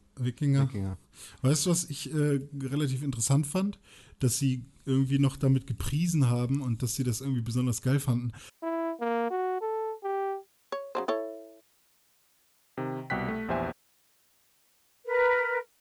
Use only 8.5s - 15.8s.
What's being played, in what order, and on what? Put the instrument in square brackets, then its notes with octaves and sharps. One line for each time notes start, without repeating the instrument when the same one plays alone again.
[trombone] E4
A#3
F#4
A4
G4
[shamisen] C#5
C#3 F#3 C5
E4 A4 C#5
[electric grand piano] C3 D#3
C2 B2 G5 F#6 B6
A3
A#1 E2 G4 C5 E5 G#5
[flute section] A#4 B4